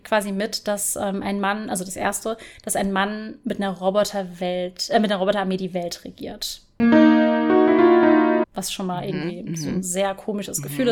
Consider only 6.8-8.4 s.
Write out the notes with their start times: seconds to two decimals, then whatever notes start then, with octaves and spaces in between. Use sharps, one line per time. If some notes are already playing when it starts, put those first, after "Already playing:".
Already playing: A#3
6.92 D#4
7.50 F#4
7.68 E4
7.79 F4
8.03 D#4
8.08 E4